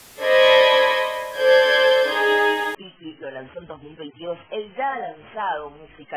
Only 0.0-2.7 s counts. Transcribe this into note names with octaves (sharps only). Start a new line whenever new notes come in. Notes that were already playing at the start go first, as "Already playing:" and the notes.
A4 C5 D5 D#5 B5 G#6
A4 C5 D5 G6 G#6
D#4 G#4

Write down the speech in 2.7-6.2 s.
Piti, lo lanzó en 2022. Él ya ha lanzado música